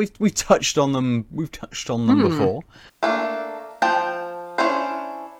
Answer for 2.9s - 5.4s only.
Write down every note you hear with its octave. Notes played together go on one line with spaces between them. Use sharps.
A3 A#3 D4
F3 C5 G5 A5
C#4 D4 E4 C5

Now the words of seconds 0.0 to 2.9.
We've we've touched on them. We've touched on them Hmm. before.